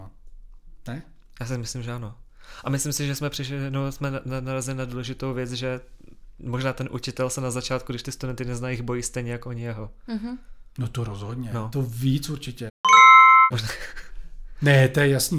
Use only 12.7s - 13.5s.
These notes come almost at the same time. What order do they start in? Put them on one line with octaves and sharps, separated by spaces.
C6 C#7 E6 C7